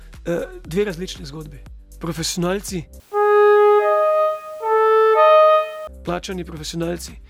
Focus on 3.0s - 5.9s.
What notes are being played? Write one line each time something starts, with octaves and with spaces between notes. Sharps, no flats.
G#4
D#5
A4
D#5